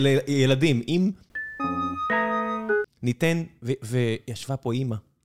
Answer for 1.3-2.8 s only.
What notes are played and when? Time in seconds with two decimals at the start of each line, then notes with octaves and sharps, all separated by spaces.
1.35 A6
1.60 F2 C#4 D#6
2.10 A3 B4 E5 A#5 G#6 A#6
2.69 G#4 F#6